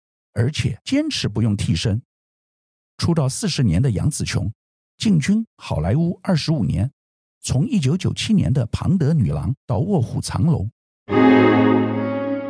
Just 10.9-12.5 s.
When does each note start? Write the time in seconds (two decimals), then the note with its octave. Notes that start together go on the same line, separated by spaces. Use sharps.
11.10 A2 C4 D#4 F#4 G#4
11.87 C#4